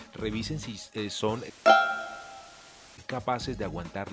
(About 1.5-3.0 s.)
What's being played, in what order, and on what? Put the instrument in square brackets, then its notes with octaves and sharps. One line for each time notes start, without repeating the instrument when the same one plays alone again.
[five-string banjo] E5 F5 G5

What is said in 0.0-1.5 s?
Revisen si eh, son